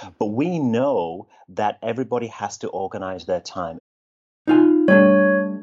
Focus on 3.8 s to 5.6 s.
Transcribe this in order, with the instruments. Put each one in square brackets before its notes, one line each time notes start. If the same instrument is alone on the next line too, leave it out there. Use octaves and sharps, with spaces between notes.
[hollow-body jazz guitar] D#4 F4 G#5
[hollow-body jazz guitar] G3 A3 D4 [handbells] C#5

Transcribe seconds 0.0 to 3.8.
But we know that everybody has to organize their time.